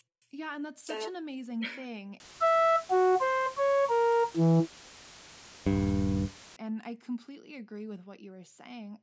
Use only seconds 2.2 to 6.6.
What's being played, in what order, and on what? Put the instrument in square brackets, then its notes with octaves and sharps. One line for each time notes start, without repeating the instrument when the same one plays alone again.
[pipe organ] E5
F#4
C5
C#5
A#4
E3
[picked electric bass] D#1 G2